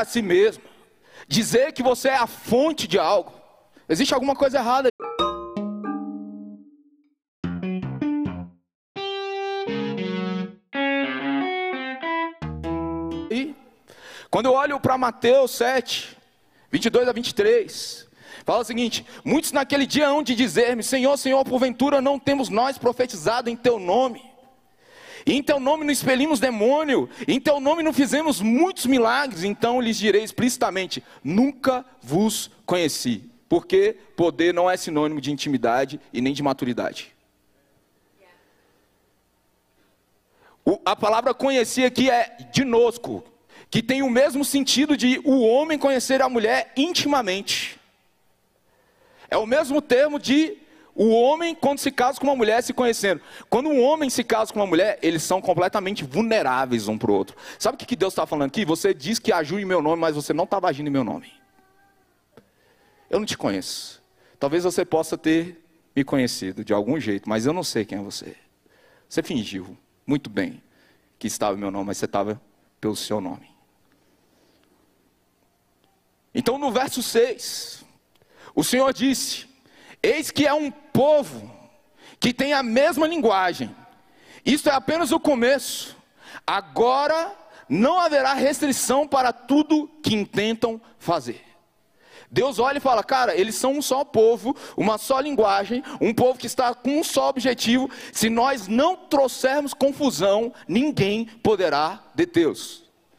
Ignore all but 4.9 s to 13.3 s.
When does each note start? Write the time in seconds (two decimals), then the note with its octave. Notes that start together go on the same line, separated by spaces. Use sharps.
5.00 A4 A#4 G#5
5.19 B1 F4 D5 C6 D#6
5.56 G#3
5.84 C#4 D4 A4
7.44 F2
7.63 F#3
7.82 C2
8.02 D4
8.25 F2
8.96 G4
9.67 C2 C#3 G#3 A#4
9.97 F#3
10.75 C#4
11.03 C3
11.20 C#3
11.41 F#4
11.73 C4
12.03 E4
12.42 D#2
12.64 E3 E4
13.11 D4